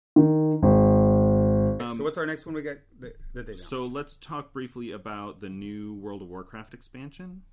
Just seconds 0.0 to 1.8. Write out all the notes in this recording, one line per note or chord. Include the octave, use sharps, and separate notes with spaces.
D#3
G#1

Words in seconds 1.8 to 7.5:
Um, so what's our next one? We got that, that they announced? So let's talk briefly about the new World of Warcraft expansion.